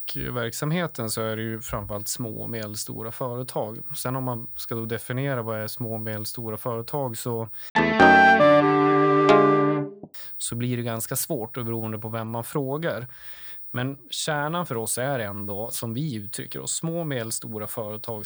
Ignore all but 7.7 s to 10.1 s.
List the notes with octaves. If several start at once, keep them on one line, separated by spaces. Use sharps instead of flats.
E2 A3 A5
F#2 D#4 G5
D3 D5
G4
G#3 F4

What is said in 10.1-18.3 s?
så blir det ganska svårt beroende på vem man frågar. Men kärnan för oss är ändå, som vi uttrycker oss, små och medelstora företag.